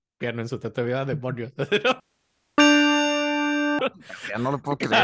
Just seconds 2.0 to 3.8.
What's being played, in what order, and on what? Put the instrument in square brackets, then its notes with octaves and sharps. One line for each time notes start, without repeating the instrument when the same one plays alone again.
[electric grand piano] D4 [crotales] D6 G6 D7 F7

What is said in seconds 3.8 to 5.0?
Ya no lo puedo creer.